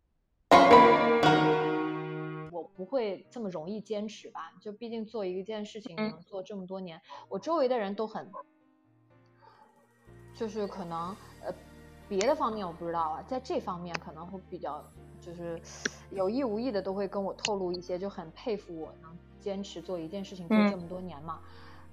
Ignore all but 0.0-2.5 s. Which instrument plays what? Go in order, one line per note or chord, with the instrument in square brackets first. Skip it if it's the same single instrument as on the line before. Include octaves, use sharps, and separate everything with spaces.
[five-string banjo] C#4 F4 A#5 [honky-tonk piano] C5 B5 C#6
[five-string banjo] D#3 B5 [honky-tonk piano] A#3
[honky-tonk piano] D#3 [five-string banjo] F#4 A#4